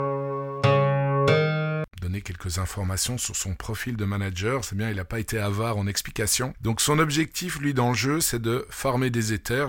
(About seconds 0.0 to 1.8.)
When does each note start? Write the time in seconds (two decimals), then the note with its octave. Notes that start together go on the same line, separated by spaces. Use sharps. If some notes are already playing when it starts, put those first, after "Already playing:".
Already playing: C#3
0.64 C#3
1.28 D#3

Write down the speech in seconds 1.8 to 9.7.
donner quelques informations sur son profil de manager. C'est bien, il n'a pas été avare en explication. Donc son objectif, lui, dans le jeu, c'est de farmer des éthers.